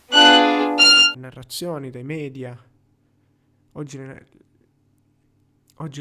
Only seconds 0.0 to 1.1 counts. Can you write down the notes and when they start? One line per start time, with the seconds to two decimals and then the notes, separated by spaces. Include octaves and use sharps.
0.13 B3 D4 F4 G#4 F#6
0.80 F6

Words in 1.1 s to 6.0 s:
narrazioni, dai media. Oggi, oggi